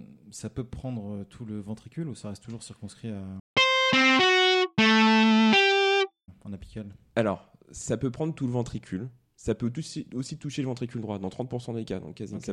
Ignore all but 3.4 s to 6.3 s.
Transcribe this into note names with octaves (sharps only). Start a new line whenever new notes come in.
C5
C4
F#4
A3
G4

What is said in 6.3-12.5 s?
en apical? Alors, ça peut prendre tout le ventricule. Ça peut aussi, aussi toucher le ventricule droit, dans 30% des cas, donc quasi, ça